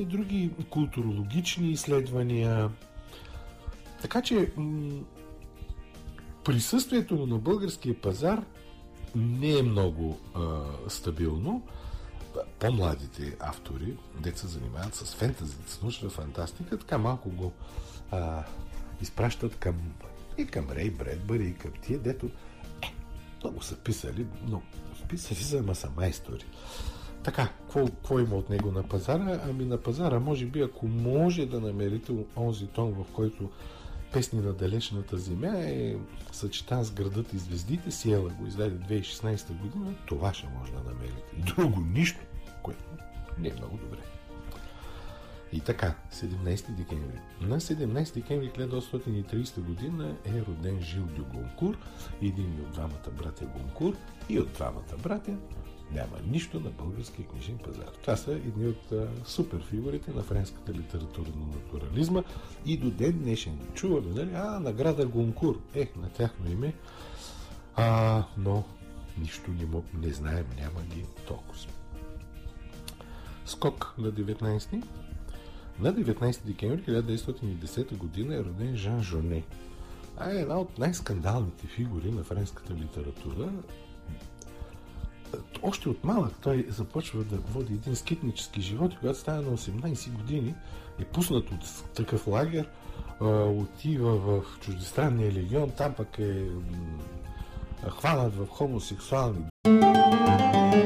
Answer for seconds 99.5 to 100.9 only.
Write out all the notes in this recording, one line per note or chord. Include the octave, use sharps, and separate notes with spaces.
A3
G4
G5
A#3
G2
C4
G3
G#3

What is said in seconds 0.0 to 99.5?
други културологични изследвания. Така че м- присъствието му на българския пазар не е много а, стабилно. По-младите автори, деца занимават с фентази, с научна фантастика, така малко го а, изпращат към и към Рей Бредбъри, и към тия, дето много са писали, но писали са, ама са майстори. Така, какво, има от него на пазара? Ами на пазара, може би, ако може да намерите онзи тон, в който Песни на далечната земя е съчетан с градът и звездите. Сиела го издаде 2016 година. Това ще може да намерите. Друго нищо, което не е много добре. И така, 17 декември. На 17 декември 1830 година е роден Жил Дю Гонкур, един от двамата братя Гонкур и от двамата братя няма нищо на българския книжен пазар. Това са едни от а, супер фигурите на френската литература на натурализма и до ден днешен чуваме, нали, а, награда Гонкур, е, на тяхно име, а, но нищо не, мог, не знаем, няма ги толкова. Скок на 19 на 19 декември 1910 година е роден Жан Жоне. Това е една от най-скандалните фигури на френската литература. Още от малък той започва да води един скитнически живот когато става на 18 години е пуснат от такъв лагер, отива в чуждестранния легион, там пък е хванат в хомосексуални